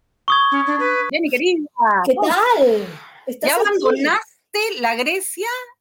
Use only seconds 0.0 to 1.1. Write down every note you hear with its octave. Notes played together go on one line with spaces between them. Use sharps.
C#6 D#6 G#6
C#4
D4
B4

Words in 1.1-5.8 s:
Jenny, querida. ¿Qué tal? ¿Ya abandonaste la Grecia?